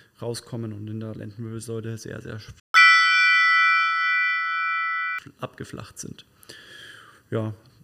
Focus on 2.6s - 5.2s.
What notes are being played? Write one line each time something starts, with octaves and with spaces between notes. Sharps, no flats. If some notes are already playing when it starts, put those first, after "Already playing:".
E6 F#6 B6 D7